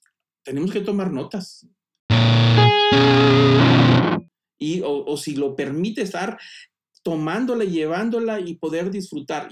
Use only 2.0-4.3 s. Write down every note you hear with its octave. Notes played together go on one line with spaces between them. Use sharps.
A#2 C#5
G#4
B2 C#4
E2 G#2 F3